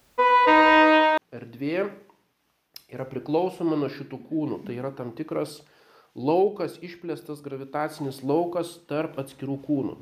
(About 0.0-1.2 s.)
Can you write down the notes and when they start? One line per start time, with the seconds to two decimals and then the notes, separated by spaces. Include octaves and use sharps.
0.19 B4
0.47 D#4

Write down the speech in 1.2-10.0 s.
Erdvė yra priklausoma nuo šitų kūnų. Tai yra tam tikras laukas, išplėstas gravitacinis laukas tarp atskirų kūnų.